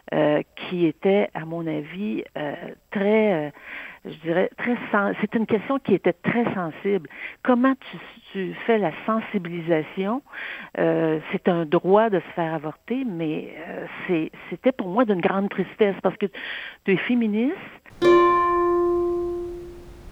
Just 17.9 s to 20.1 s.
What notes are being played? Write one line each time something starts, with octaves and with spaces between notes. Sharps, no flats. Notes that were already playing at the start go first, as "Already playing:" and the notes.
F4 D5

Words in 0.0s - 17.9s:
qui était, à mon avis, très je dirais, très c'est une question qui était très sensible. Comment tu, tu fais la sensibilisation? Euh, c'est un droit de se faire avorter, mais euh, c'était pour moi d'une grande tristesse parce que tu es féministe,